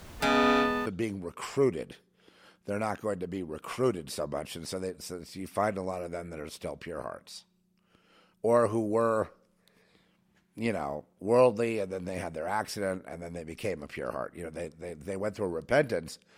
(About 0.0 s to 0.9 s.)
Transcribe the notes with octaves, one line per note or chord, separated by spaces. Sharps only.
C#3 G#3 B3 A5